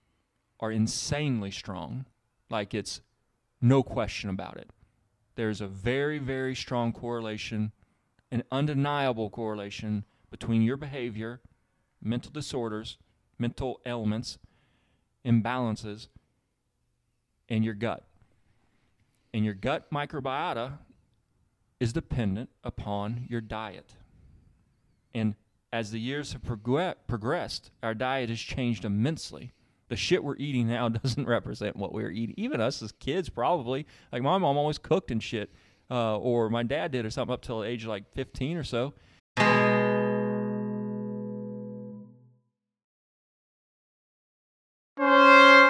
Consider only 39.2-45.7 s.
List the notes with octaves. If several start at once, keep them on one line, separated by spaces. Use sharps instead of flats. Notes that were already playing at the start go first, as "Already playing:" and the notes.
B2 G#3
C#4 C5